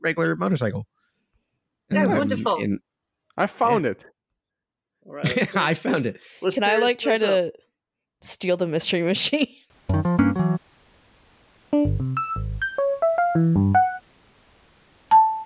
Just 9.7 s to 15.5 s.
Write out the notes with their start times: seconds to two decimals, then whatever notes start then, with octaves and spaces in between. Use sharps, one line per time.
9.89 F#2 D#3
10.05 F3
10.19 G2 A#3 C#4 D4
10.36 E3 F#3
11.73 D4
11.85 G1
12.00 C3
12.17 E6
12.36 G#1
12.62 G6
12.78 C#5
13.02 E5
13.18 F5
13.35 E3
13.56 G2
13.75 F#5
15.11 A5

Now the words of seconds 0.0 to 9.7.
regular motorcycle. Oh, Um, wonderful. and- I found it. All right. I found it. Let's Can I like try to? up. To steal the mystery machine?